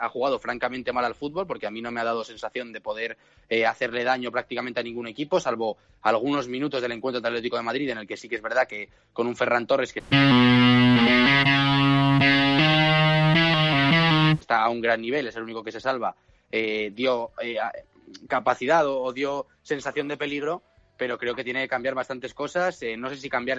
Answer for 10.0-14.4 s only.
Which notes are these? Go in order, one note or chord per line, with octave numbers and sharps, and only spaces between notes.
C#3
B2
A#2
B2
C#3
C#3
C#3
D#3
E3
D#3
C#3
E3
D#3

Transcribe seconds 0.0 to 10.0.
ha jugado francamente mal al fútbol, porque a mí no me ha dado sensación de poder eh, hacerle daño prácticamente a ningún equipo, salvo algunos minutos del encuentro Atlético de Madrid, en el que sí que es verdad que con un Ferran Torres que